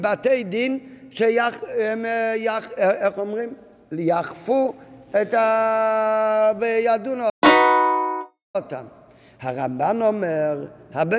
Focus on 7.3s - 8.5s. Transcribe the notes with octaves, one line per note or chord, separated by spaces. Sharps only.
D#4 F#4 B4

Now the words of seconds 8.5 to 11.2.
אותם. הרמב"ן אומר הרבה